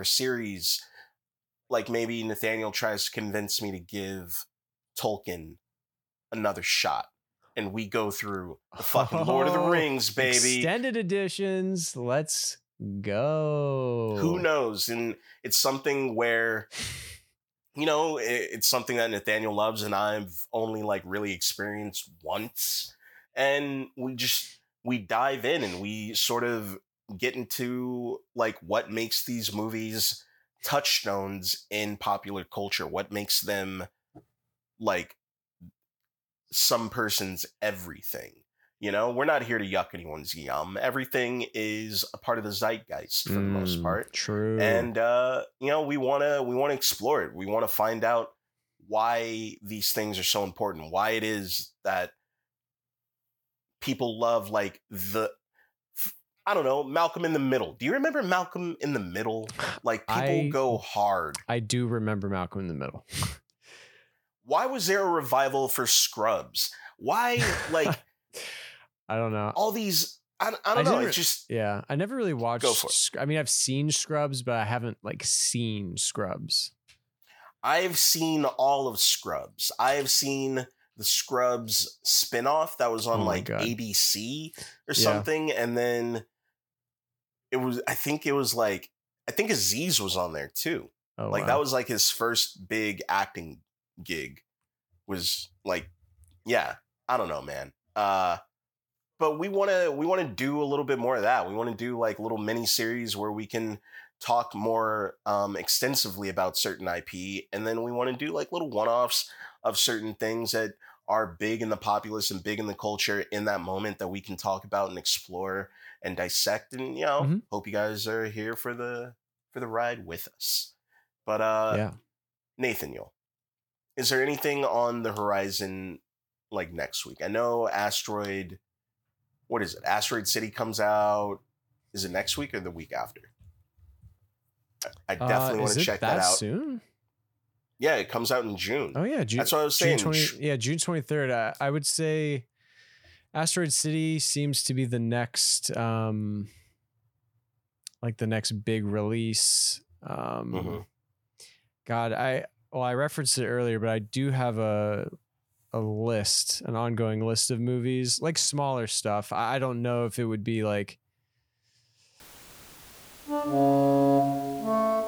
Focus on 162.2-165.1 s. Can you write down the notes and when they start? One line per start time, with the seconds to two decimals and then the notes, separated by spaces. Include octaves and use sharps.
163.28 D4
163.46 C#3
164.61 A3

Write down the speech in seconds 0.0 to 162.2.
series. Like maybe Nathaniel tries to convince me to give Tolkien another shot. And we go through the fucking Lord of the Oh, Rings, baby. Extended editions. Let's go. Who knows? And it's something where, you know, it, it's something that Nathaniel loves, and I've only like really experienced once. And we just we dive in and we sort of get into like what makes these movies touchstones in popular culture. What makes them like some person's everything. You know, we're not here to yuck anyone's yum. Everything is a part of the zeitgeist for the most Mm, part True. and uh, you know we want to we want to explore it we want to find out why these things are so important why it is that people love like the i don't know malcolm in the middle do you remember malcolm in the middle like people I- go hard I do remember Malcolm in the Middle. why was there a revival for scrubs why like I don't know. all these i, I I don't know didn't it's just Yeah, I never really watched. Go for it. I mean, I've seen Scrubs, but I haven't like seen Scrubs. I've seen all of Scrubs. I've seen the Scrubs spinoff that was on Oh like God. ABC or Yeah. something. And then it was, I think it was like, I think Aziz was on there too. Oh, like wow. that was like his first big acting gig was like, yeah, I don't know, man. Uh, but we want to we want to do a little bit more of that. We want to do like little mini series where we can talk more um, extensively about certain IP, and then we want to do like little one offs of certain things that are big in the populace and big in the culture in that moment that we can talk about and explore and dissect. And you know, Mhm. hope you guys are here for the for the ride with us. But uh, yeah. Nathaniel, is there anything on the horizon like next week? I know Asteroid, what is it? Asteroid City comes out. Is it next week or the week after? I- I definitely Uh, want to check that, that, out. soon. Yeah, it comes out in June. Oh yeah, June, That's what I was June saying. 20, yeah, June twenty third. I, I would say Asteroid City seems to be the next, um, like the next big release. Um, Mhm. God, I well, I referenced it earlier, but I do have a a list, an ongoing list of movies, like smaller stuff. I, don't know if it would be like